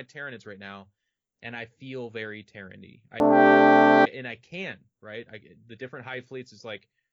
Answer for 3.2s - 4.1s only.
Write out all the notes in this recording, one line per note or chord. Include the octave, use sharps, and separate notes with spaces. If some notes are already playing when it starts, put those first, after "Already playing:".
Already playing: C3 A3 D4
G4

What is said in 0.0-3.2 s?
Tyranids right now, and I feel very Tyranny. I